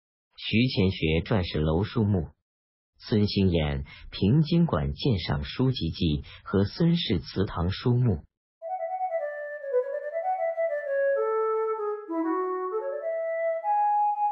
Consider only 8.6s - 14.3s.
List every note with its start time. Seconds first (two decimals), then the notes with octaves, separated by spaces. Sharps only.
8.61 E5
8.67 F#5
8.77 E5
8.88 F#5
8.98 F#5
9.09 E5
9.19 D5
9.61 C#5
9.71 B4
9.81 C#5
9.91 D5
10.02 D5
10.11 E5
10.22 F#5
10.37 E5
10.53 E5
10.68 D5
10.84 C#5
11.15 A4
11.77 G#4
12.08 E4
12.23 F#4
12.70 A4
12.80 C#5
12.90 D5
13.01 E5
13.63 G#5
14.14 G#5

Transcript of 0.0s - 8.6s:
徐乾学传世楼书目。孙兴衍《平津馆鉴赏书籍记》和孙氏祠堂书目，